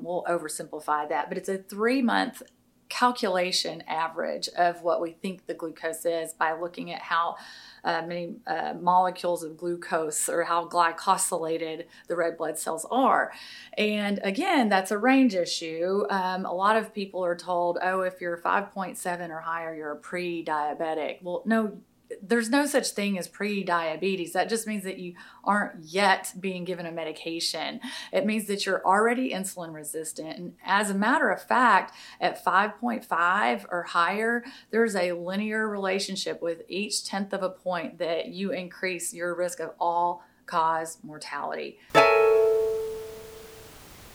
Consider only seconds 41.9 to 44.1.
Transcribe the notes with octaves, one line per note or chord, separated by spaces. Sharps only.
A4 A#4 C#5 E5 F5 G#5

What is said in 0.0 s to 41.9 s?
We'll oversimplify that, but it's a three month calculation average of what we think the glucose is by looking at how uh, many uh, molecules of glucose or how glycosylated the red blood cells are. And again, that's a range issue. Um, a lot of people are told, oh, if you're 5.7 or higher, you're a pre diabetic. Well, no, there's no such thing as pre-diabetes. That just means that you aren't yet being given a medication. It means that you're already insulin resistant. And as a matter of fact at 5.5 or higher there's a linear relationship with each tenth of a point that you increase your risk of all cause mortality.